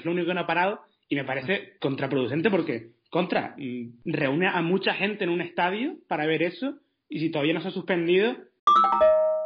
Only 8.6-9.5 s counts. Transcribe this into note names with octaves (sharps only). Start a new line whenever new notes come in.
D6
E6
G5
A#5
D#5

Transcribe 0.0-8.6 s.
Es lo único que no ha parado y me parece contraproducente porque, contra, mm, reúne a mucha gente en un estadio para ver eso y si todavía no se ha suspendido,